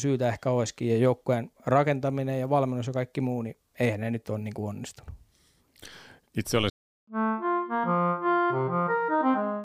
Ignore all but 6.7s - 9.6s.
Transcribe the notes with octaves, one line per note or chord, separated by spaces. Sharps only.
A3
F4
A#3
F3
F4
C3
F3
A#4
D#4
C4
G#3